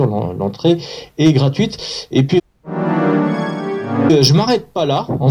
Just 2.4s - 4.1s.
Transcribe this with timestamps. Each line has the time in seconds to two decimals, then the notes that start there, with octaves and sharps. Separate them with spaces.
2.63 D#3 E3 F#3 G3 A#3 D4
3.20 A3 C#6 G#6
3.50 G4
3.79 A2 C#3 A#3 B3 C#4 D4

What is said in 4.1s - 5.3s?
euh, je m'arrête pas là, en